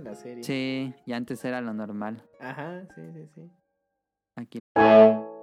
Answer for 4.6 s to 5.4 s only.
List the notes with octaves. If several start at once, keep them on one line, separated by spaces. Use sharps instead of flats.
A2 E4 A4 C#5 G#5